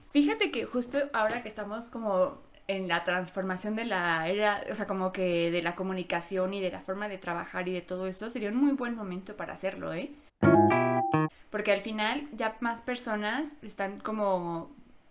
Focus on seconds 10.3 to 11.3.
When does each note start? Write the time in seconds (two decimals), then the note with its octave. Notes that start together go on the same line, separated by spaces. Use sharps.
10.43 G#2 D#3 C#4 E4 F4 E5
10.54 G#2 G#5
10.70 B2 E4 G4
10.96 G5
11.14 D#3